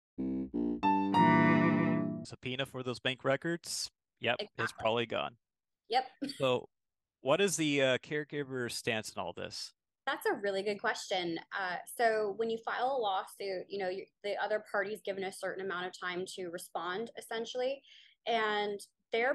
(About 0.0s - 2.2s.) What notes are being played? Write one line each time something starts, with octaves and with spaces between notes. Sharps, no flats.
C2
A#1
G2 A5
A#2 E3 A#5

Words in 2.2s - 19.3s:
subpoena for those bank records, yep, it's probably gone. yep So what is the uh, caregiver stance in all this? That's a really good question. Uh, so when you file a lawsuit, you know, you, the other party's given a certain amount of time to respond, essentially, and their